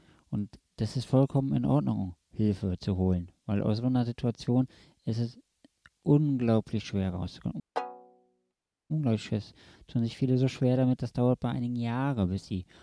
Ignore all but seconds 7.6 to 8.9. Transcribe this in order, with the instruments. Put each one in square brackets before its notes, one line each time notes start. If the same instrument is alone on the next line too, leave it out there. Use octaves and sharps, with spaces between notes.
[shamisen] F#3 B3 C#4